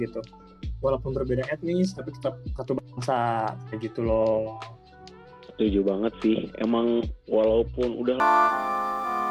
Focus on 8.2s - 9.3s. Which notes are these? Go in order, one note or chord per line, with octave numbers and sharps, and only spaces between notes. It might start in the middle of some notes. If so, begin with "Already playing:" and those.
Already playing: A3 D4 F4 D6
G#3 C4 F4
G#3 B3 F4